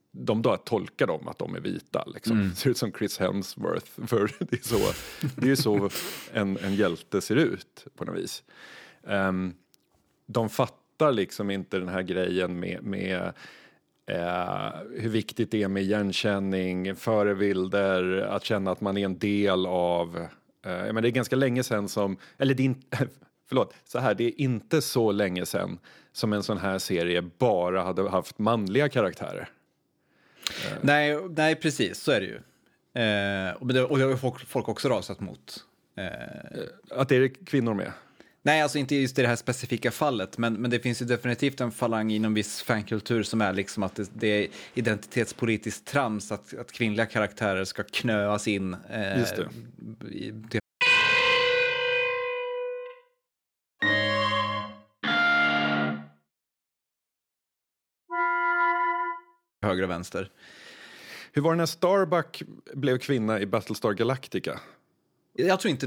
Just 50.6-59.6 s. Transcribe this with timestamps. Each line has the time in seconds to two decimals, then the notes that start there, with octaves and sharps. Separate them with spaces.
50.82 B4 C5
53.82 G#2 C#5 C6 A#6
55.04 D2 F5
58.10 F4 B5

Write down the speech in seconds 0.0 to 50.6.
de då tolkar dem att de är vita. Liksom. Mm. Ser ut som Chris Hemsworth. För det är så, det är så en, en hjälte ser ut på något vis. Um, de fattar liksom inte den här grejen med, med Eh, hur viktigt det är med igenkänning, förebilder, att känna att man är en del av... Eh, men det är ganska länge sedan som... Eller din, förlåt, så här, det är inte så länge sedan som en sån här serie bara hade haft manliga karaktärer. Nej, nej, precis, så är det ju. Eh, och det det har folk, folk också rasat mot. Eh, Att det är kvinnor med. Nej, alltså inte just i det här specifika fallet, men, men det finns ju definitivt en falang inom viss fankultur som är liksom att det, det är identitetspolitiskt trams att, att kvinnliga karaktärer ska knöas in eh, till